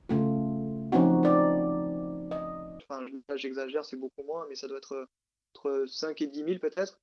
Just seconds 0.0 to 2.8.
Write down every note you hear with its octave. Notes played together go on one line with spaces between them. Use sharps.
C#3 A3 F4
F3 C4 C#4 D#4 F#4
D#4 D5
D#5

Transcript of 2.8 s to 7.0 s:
Enfin, là, j'exagère, c'est beaucoup moins, mais ça doit être euh, entre 5 et 10 000 peut-être.